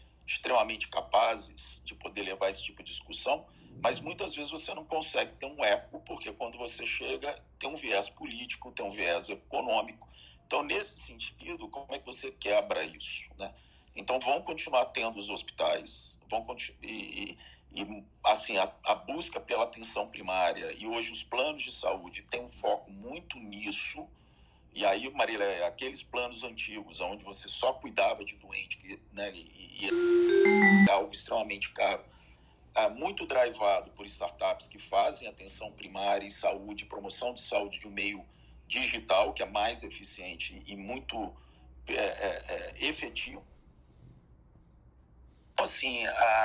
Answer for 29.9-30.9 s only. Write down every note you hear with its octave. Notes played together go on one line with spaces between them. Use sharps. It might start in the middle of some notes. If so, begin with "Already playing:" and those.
Already playing: F4
G4
G#3
G3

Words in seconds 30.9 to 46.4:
é algo extremamente caro, é muito drivado por startups que fazem atenção primária e saúde, promoção de saúde de um meio digital, que é mais eficiente e muito é, é, é efetivo. Assim,